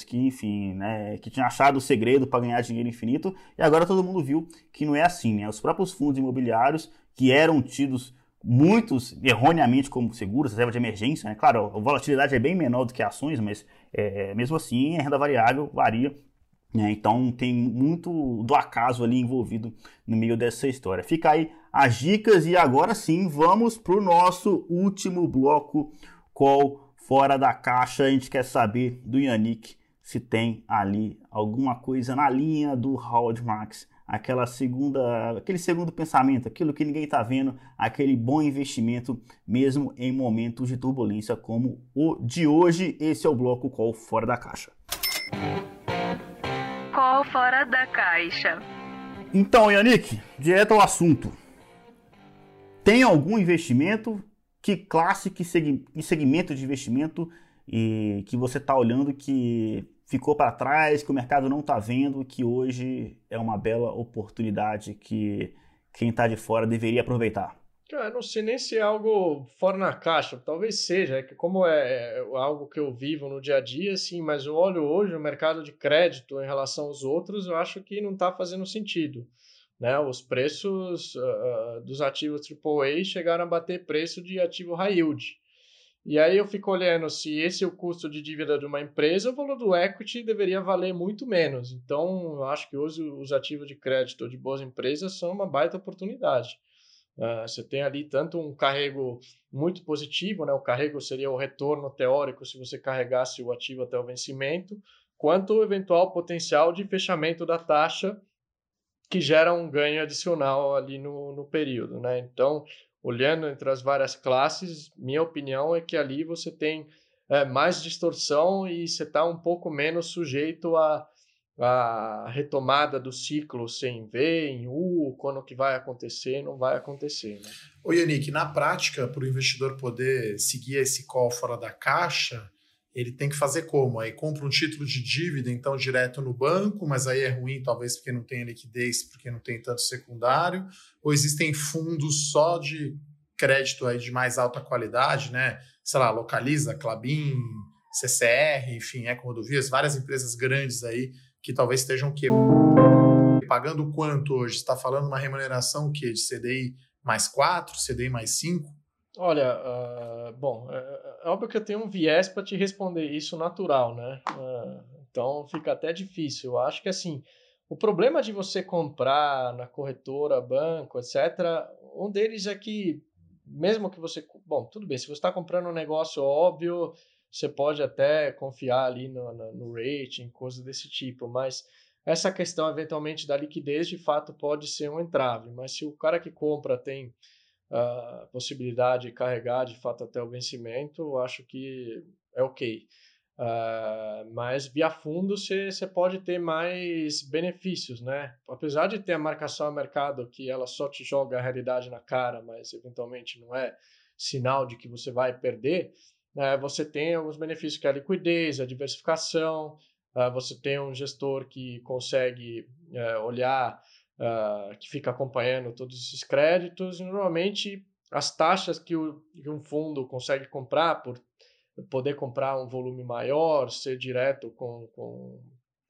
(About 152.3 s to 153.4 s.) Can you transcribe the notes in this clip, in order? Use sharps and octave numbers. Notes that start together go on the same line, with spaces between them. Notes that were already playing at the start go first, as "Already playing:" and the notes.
Already playing: C3 A3 A4
D#3
C3 C5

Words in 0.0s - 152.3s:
que, enfim, né, que tinha achado o segredo para ganhar dinheiro infinito, e agora todo mundo viu que não é assim, né? Os próprios fundos imobiliários, que eram tidos muitos erroneamente como seguros, reserva de emergência, né? Claro, a volatilidade é bem menor do que ações, mas é, mesmo assim a renda variável varia né? Então tem muito do acaso ali envolvido no meio dessa história. Fica aí as dicas e agora sim vamos para o nosso último bloco call fora da caixa. A gente quer saber do Yannick se tem ali alguma coisa na linha do Howard Marks, aquela segunda, aquele segundo pensamento, aquilo que ninguém está vendo, aquele bom investimento mesmo em momentos de turbulência como o de hoje. Esse é o bloco call fora da caixa fora da caixa. Então, Yannick, direto ao assunto. Tem algum investimento? Que classe, que, segmento de investimento e que você está olhando que ficou para trás, que o mercado não está vendo, que hoje é uma bela oportunidade que quem está de fora deveria aproveitar? Cara, não sei nem se é algo fora na caixa, talvez seja, é como é, é algo que eu vivo no dia a dia, sim, mas eu olho hoje o mercado de crédito em relação aos outros, eu acho que não está fazendo sentido. Né? Os preços uh, dos ativos AAA chegaram a bater preço de ativo high yield. E aí eu fico olhando se esse é o custo de dívida de uma empresa, o valor do equity deveria valer muito menos. Então, eu acho que hoje os ativos de crédito de boas empresas são uma baita oportunidade. Uh, você tem ali tanto um carrego muito positivo, né? o carrego seria o retorno teórico se você carregasse o ativo até o vencimento, quanto o eventual potencial de fechamento da taxa que gera um ganho adicional ali no, no período. Né? Então, olhando entre as várias classes, minha opinião é que ali você tem é, mais distorção e você está um pouco menos sujeito a a retomada do ciclo sem V, em U, quando que vai acontecer, não vai acontecer. Né? Ô Yannick, na prática, para o investidor poder seguir esse call fora da caixa, ele tem que fazer como? Aí compra um título de dívida, então, direto no banco, mas aí é ruim, talvez porque não tem liquidez, porque não tem tanto secundário, ou existem fundos só de crédito aí de mais alta qualidade, né? Sei lá, Localiza, Clabin, CCR, enfim, Eco Rodovias, várias empresas grandes aí que talvez estejam quê?